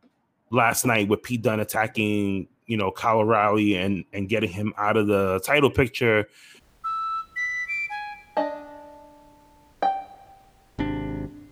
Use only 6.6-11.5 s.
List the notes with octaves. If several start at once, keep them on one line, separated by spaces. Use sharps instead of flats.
E6
B6
D7
G#5
D4 D#5 A5
G5
G#1 C3 D4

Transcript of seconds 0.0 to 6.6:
last night with Pete Dunne attacking, you know, Kyle O'Reilly and and getting him out of the title picture